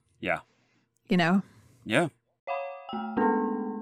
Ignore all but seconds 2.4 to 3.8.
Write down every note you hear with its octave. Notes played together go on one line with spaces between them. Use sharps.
C#5 F5 F#5 B5
A3 G5
G#3 A3 B3 C#4 D4 A4